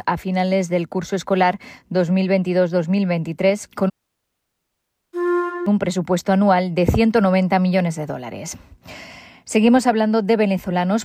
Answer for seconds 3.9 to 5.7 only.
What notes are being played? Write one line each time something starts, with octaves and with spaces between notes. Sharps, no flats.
F4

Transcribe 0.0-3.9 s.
a finales del curso escolar 2022-2023 con